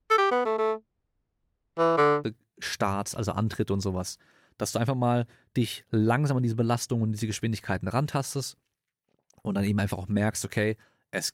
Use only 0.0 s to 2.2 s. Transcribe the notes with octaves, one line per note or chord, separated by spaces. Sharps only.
A4
G4
B3
A3
A3
E3
D3